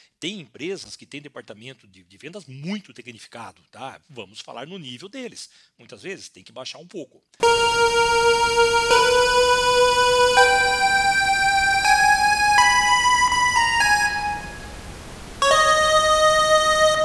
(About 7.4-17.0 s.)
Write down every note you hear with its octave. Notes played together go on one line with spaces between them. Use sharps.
A#4
B4
G5
G#5
B5
B5
A#5
G#5
C#5
D#5